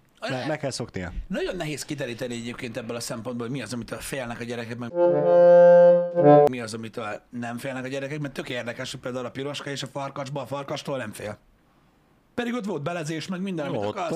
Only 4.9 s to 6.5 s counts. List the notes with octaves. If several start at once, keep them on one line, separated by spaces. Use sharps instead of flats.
F3
D3
F3
F3
D3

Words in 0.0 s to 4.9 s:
Me- meg kell szoknia. Nagyon nehéz kideríteni egyébként ebből a szempontból, hogy mi az, amitől félnek a gyerekek, meg